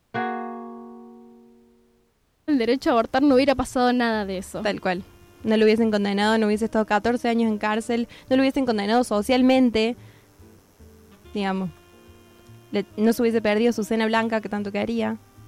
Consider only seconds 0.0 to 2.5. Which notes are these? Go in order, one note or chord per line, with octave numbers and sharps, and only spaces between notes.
A#3 F#4 G#4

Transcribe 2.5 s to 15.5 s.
el derecho a abortar no hubiera pasado nada de eso. Tal cual. No lo hubiesen condenado, no hubiese estado 14 años en cárcel, no lo hubiesen condenado socialmente, digamos. Le- no se hubiese perdido su cena blanca que tanto quería.